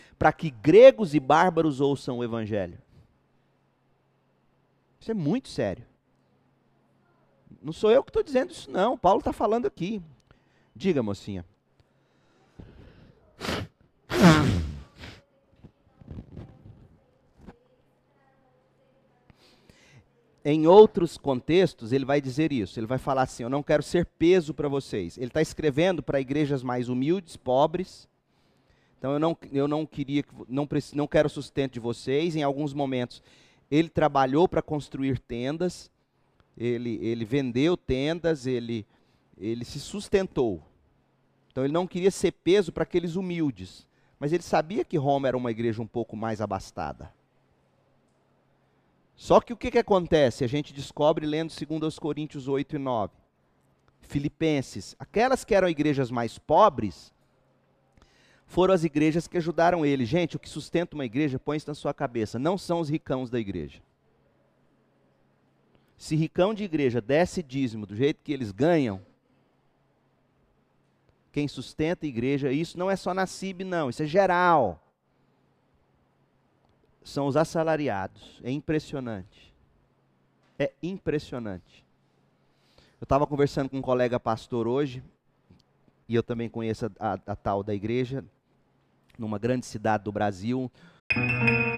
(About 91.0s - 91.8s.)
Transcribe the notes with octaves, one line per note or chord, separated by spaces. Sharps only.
D#7
B2
E7
A#3
D#7